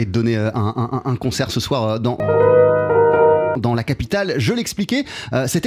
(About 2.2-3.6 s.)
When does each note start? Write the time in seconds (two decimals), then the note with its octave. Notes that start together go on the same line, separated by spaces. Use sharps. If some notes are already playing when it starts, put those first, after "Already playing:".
Already playing: G#2 D#3 G#3 D#5
2.28 A#4
2.40 B4
2.89 A#4
3.13 A#4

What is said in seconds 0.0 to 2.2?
et de donner euh, un, un- un concert ce soir euh, dans,